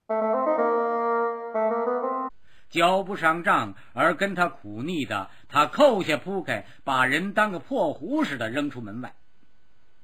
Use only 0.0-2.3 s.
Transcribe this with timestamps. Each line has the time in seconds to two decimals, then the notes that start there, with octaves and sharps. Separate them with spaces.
0.10 A3
0.22 A3
0.34 C4
0.46 D#4
0.58 A#3
1.55 A3
1.71 A#3
1.86 B3
2.03 C4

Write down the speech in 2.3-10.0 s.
交不上账而跟他苦腻的，他扣下铺盖，把人当个破壶似的扔出门外。